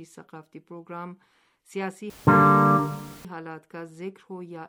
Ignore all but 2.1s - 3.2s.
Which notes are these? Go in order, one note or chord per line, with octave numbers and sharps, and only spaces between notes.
D3 G3 A#3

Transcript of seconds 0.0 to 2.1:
ثقافتی پروگرام سیاسی